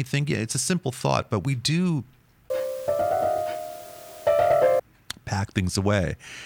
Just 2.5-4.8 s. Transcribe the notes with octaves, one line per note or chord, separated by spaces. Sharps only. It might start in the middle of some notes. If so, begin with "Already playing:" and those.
Already playing: C5 D5
D5 E5
D#5 F5
E5 F#5
D#5 F5
D5 E5
D#5 F5
D5 E5
C5 D5